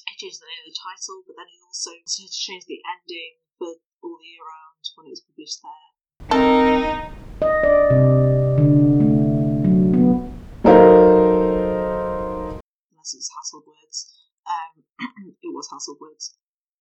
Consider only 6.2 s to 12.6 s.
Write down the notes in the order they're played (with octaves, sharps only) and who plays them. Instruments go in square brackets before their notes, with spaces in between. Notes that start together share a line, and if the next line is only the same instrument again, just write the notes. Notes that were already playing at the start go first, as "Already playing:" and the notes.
[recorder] C4 [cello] D#4 [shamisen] A4 [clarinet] A#4
[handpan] D#5
D5
C3
D3
A3
F#3
B3
[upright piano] F#3 D#4 A4 A#4 C5 F5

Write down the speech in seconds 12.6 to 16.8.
unless it was household words. Um, it was household words.